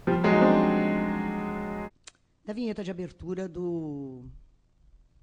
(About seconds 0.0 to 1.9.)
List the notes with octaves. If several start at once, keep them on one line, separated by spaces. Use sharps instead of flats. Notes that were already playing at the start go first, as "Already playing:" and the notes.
F3 G3
F#3 G#3
D#4
C4 D4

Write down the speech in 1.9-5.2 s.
da vinheta de abertura do